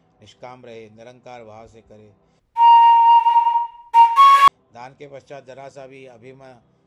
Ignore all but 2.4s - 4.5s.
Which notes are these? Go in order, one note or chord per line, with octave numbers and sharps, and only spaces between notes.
A#5
A#5
C#6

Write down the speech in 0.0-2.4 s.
निष्काम रहे, निरंकार भाव से करे।